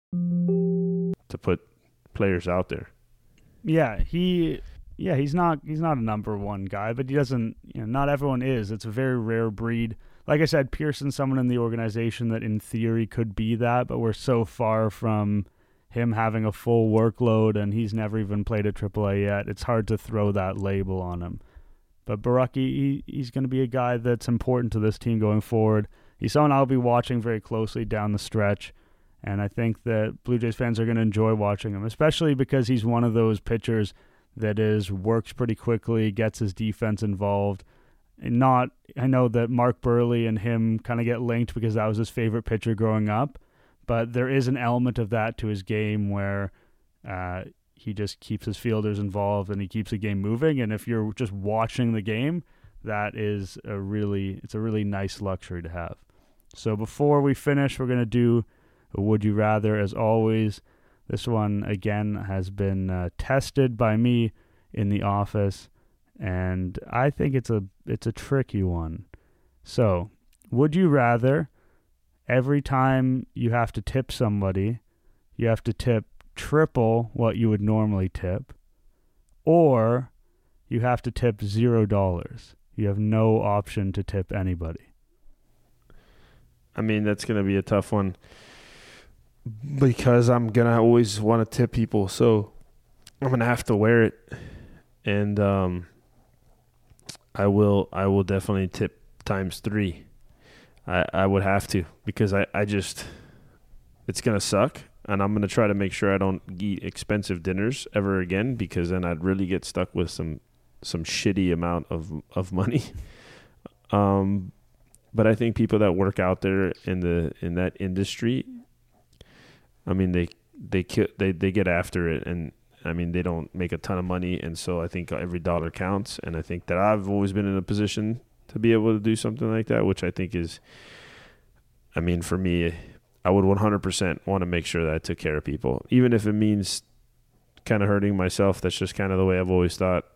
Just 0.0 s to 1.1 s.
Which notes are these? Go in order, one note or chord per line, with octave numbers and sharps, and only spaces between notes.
F3
F3
G4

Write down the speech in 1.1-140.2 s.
to put players out there. Yeah, he yeah, he's not he's not a number one guy, but he doesn't you know, not everyone is. It's a very rare breed. Like I said, Pearson's someone in the organization that in theory could be that, but we're so far from him having a full workload and he's never even played at AAA yet. It's hard to throw that label on him. But Borucki, he, he's going to be a guy that's important to this team going forward. He's someone I'll be watching very closely down the stretch. And I think that Blue Jays fans are going to enjoy watching him, especially because he's one of those pitchers that is works pretty quickly, gets his defense involved. And not, I know that Mark Buehrle and him kind of get linked because that was his favorite pitcher growing up, but there is an element of that to his game where uh, he just keeps his fielders involved and he keeps the game moving. And if you're just watching the game, that is a really, it's a really nice luxury to have. So before we finish, we're going to do would you rather, as always, this one again has been uh, tested by me in the office, and I think it's a it's a tricky one. So, would you rather every time you have to tip somebody, you have to tip triple what you would normally tip, or you have to tip zero dollars? You have no option to tip anybody. I mean, that's going to be a tough one because I'm gonna always want to tip people, so I'm gonna have to wear it, and um, I will I will definitely tip times three. I I would have to because I I just it's gonna suck, and I'm gonna try to make sure I don't eat expensive dinners ever again because then I'd really get stuck with some some shitty amount of of money. um, but I think people that work out there in the in that industry I mean they they they they get after it and I mean they don't make a ton of money. And so I think every dollar counts. And I think that I've always been in a position to be able to do something like that which I think is I mean for me I would 100% want to make sure that I took care of people. Even if it means kind of hurting myself that's just kind of the way I've always thought.